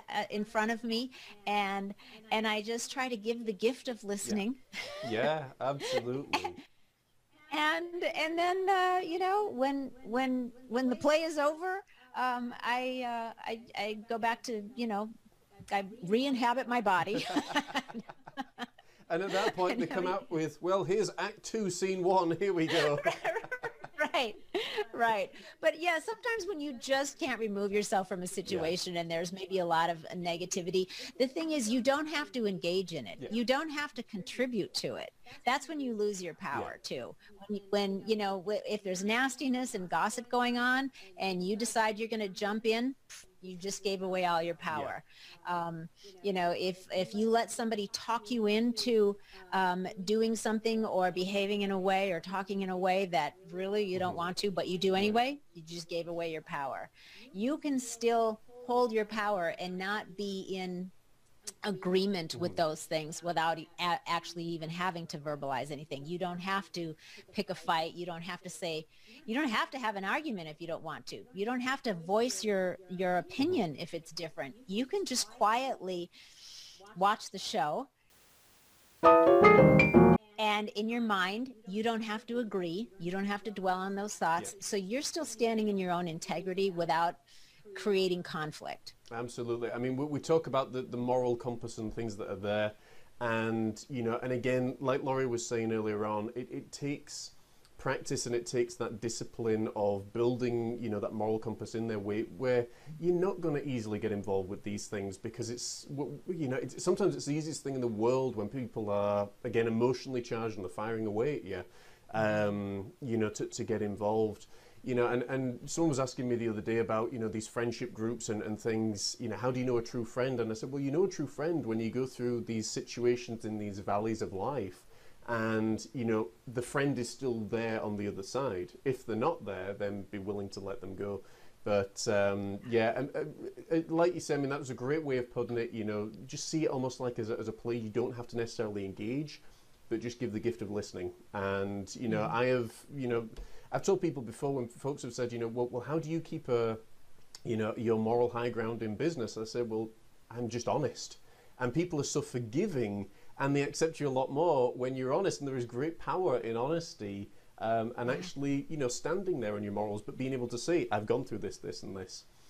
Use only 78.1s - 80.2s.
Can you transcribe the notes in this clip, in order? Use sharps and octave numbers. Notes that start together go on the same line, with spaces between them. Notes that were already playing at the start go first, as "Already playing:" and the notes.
E4 B4 E5 A5 D#6
F4 G4 C#5
A#1 G#3 G#4 A4 D#6 C7
E1 C2 D#3 C5
D7
E1 F3 A#3 F#4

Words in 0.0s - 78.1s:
in front of me, and and I just try to give the gift of listening. Yeah, yeah absolutely. and and then uh, you know when when when the play is over, um, I, uh, I, I go back to, you know, I re-inhabit my body. and at that point, they come out with, well, here's Act Two, Scene One. Here we go. right right but yeah sometimes when you just can't remove yourself from a situation yeah. and there's maybe a lot of negativity the thing is you don't have to engage in it yeah. you don't have to contribute to it that's when you lose your power yeah. too when, when you know if there's nastiness and gossip going on and you decide you're going to jump in you just gave away all your power. Yeah. Um, you know, if if you let somebody talk you into um, doing something or behaving in a way or talking in a way that really you don't mm-hmm. want to, but you do anyway, you just gave away your power. You can still hold your power and not be in agreement with mm. those things without actually even having to verbalize anything. You don't have to pick a fight. You don't have to say, you don't have to have an argument if you don't want to. You don't have to voice your, your opinion if it's different. You can just quietly watch the show